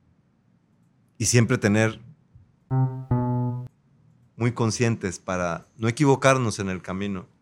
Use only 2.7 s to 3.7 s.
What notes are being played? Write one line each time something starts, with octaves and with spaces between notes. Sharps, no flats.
C3
B2